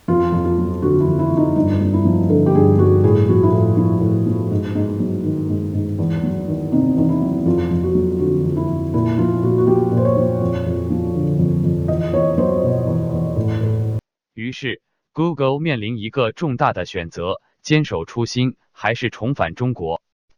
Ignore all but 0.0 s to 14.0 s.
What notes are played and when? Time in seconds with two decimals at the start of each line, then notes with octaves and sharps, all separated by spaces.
0.08 F2 F4
0.32 F2
0.45 F4
0.58 F#3
0.82 D3 F#4
1.00 E4
1.07 F2
1.19 E4
1.31 F2
1.37 D#4
1.56 G2 D#4
1.81 G2
1.93 E4
2.05 F3
2.29 D3 A4
2.46 G4
2.55 G2 G#4
2.78 G2 F#4
3.04 A2 G#4
3.28 F3 F#4
3.43 E4
3.52 A2 F4
3.77 F3 E4
4.01 A2
4.26 F3
4.51 G#2
4.75 G#2
5.00 F#3
5.24 D#3
5.49 G#2
5.74 G#2
5.98 E2
6.23 F#3
6.47 D#3
6.72 C3 D#4
6.97 E2 D#4
7.09 E4
7.22 F#3
7.46 F2 F4
7.71 F2
7.83 F#4
7.95 F#3
8.19 D3 F#4
8.44 F2
8.57 E4
8.69 F2
8.94 A#2 E4
9.18 F3 F4
9.43 A#2 F#4
9.58 F#4
9.67 F3 G4
9.92 A#2
9.97 C5
10.05 C#5
10.17 F3
10.41 F2
10.66 F2
10.90 F3
11.15 D3
11.39 F2
11.64 F2
11.88 E2 D#5
12.13 E2 C#5
12.38 F#3 C5
12.62 B2
12.86 E2
13.12 E2
13.36 A2
13.61 A2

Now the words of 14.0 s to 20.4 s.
于是 Google 面临一个重大的选择：坚守初心，还是重返中国